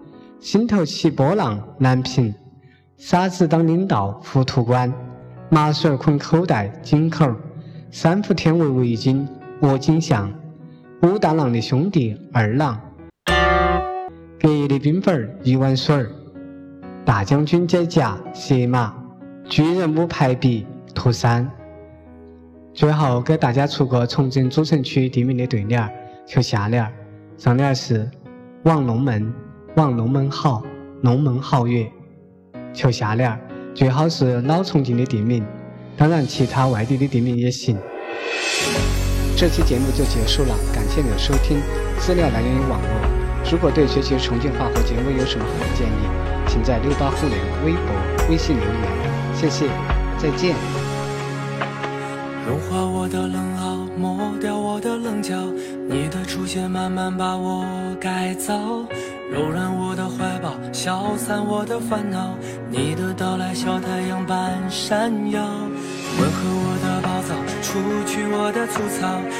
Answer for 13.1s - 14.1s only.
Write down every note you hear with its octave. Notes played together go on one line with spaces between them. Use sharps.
C#2 E3 F3 F#4 D5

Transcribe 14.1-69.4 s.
隔夜的冰粉一碗水儿。大将军解甲鞋马，巨人舞排比涂山。最后给大家出个重庆主城区地名的对联儿，求下联。上联是望龙门，望龙门好，龙门好月。求下联，最好是老重庆的地名，当然其他外地的地名也行。这期节目就结束了，感谢你的收听。资料来源于网络。如果对学习重庆话或节目有什么好的建议，请在六八互联微博、微信留言，谢谢，再见。融化我的冷傲，抹掉我的棱角，你的出现慢慢把我改造，柔软我的怀抱，消散我的烦恼，你的到来像太阳般闪耀，温和我的暴躁，除去我的粗糙，